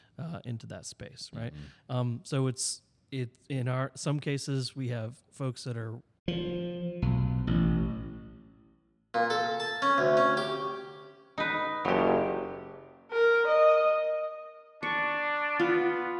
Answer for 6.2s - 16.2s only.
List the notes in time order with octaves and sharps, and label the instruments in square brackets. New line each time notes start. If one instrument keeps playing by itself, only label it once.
[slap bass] F3
B1
A1
[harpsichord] A#2
A4
A5
C#4
D2
C#4
G4
[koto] D#4 B4
[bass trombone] F#1 [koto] F#3 G4
[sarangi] A#4
D#5
[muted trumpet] D4 [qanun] C#6
[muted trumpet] B3 [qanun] F4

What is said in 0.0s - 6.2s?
uh, into that space. Right. Um, so it's it in our some cases we have folks that are